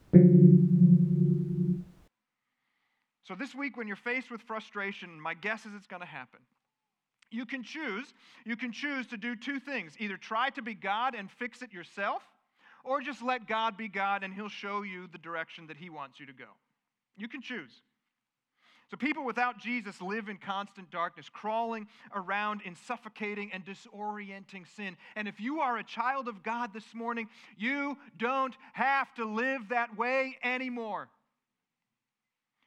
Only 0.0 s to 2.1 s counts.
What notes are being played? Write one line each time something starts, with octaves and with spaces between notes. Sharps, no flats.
D3 F3 F#3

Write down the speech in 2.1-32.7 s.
So, this week, when you're faced with frustration, my guess is it's going to happen. You can choose. You can choose to do two things either try to be God and fix it yourself or just let God be God and He'll show you the direction that He wants you to go. You can choose. So, people without Jesus live in constant darkness, crawling around in suffocating and disorienting sin. And if you are a child of God this morning, you don't have to live that way anymore.